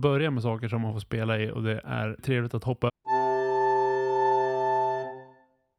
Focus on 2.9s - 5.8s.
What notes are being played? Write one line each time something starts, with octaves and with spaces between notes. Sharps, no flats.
C3 A5